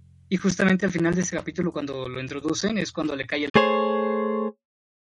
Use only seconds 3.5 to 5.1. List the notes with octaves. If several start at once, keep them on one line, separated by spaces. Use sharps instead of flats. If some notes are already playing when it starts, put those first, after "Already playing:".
A3 G#4 C5 C#5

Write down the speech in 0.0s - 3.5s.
y justamente al final de ese capítulo cuando lo introducen es cuando le cae el